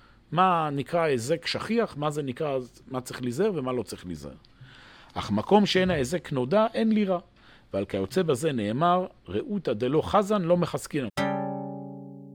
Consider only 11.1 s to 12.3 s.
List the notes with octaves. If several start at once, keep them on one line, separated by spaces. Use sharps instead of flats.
C#3 G3 A4 G5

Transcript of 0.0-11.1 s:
מה נקרא היזק שכיח, מה זה נקרא, מה צריך להיזהר ומה לא צריך להיזהר. אך מקום שאין ההיזק נודע, אין לירה. ועל כיוצא בזה נאמר, ראותא דלא חזן לא מחזקינן.